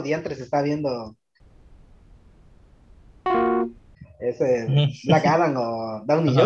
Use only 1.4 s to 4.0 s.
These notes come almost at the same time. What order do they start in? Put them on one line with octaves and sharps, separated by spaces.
F#4 F4 A#3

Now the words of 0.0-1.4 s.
diantres está viendo